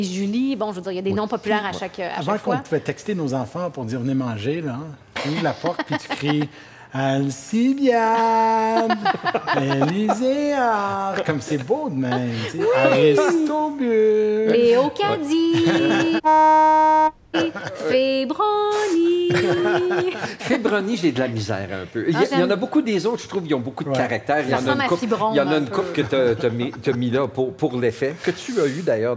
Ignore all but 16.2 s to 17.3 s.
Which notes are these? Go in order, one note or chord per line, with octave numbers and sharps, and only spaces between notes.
D#4